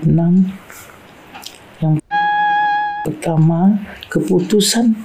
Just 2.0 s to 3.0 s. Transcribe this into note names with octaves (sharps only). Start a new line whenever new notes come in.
G#5